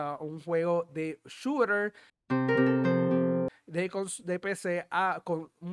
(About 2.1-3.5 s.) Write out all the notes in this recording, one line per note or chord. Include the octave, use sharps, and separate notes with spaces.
C3 C5
A#4
C3
A4
F3 C5
C3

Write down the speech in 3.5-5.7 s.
de, de PC a con